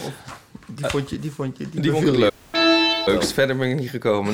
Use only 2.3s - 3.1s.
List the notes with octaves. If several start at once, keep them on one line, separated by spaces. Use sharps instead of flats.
E4 A4